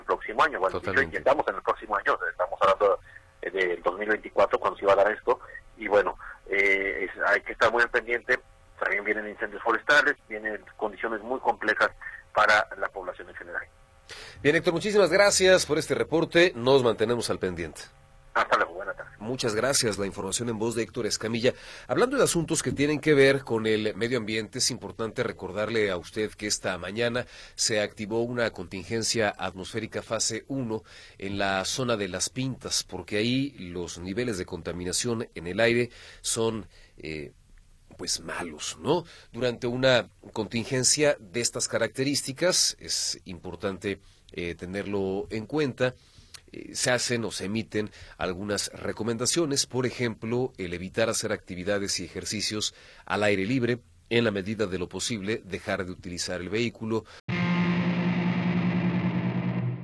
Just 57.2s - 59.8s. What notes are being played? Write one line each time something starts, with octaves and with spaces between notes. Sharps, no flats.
B1 F3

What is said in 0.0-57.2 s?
próximo año, bueno, y estamos en el próximo año, estamos hablando del 2024 cuando se iba a dar esto, y bueno, eh, hay que estar muy al pendiente, también vienen incendios forestales, vienen condiciones muy complejas para la población en general. Bien, Héctor, muchísimas gracias por este reporte. Nos mantenemos al pendiente. Hasta luego, buena tarde. Muchas gracias. La información en voz de Héctor Escamilla. Hablando de asuntos que tienen que ver con el medio ambiente, es importante recordarle a usted que esta mañana se activó una contingencia atmosférica fase 1 en la zona de las Pintas, porque ahí los niveles de contaminación en el aire son eh, pues malos, ¿no? Durante una contingencia de estas características es importante eh, tenerlo en cuenta. Eh, se hacen o se emiten algunas recomendaciones, por ejemplo, el evitar hacer actividades y ejercicios al aire libre, en la medida de lo posible, dejar de utilizar el vehículo,